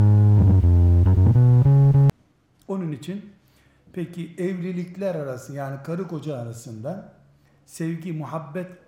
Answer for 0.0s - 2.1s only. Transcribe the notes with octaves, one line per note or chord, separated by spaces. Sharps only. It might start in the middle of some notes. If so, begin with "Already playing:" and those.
Already playing: G#2
F2
F#2
F2
F#2
F#2
A#2
B2
C#3
C#3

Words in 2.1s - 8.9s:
Onun için peki evlilikler arası yani karı koca arasında sevgi, muhabbet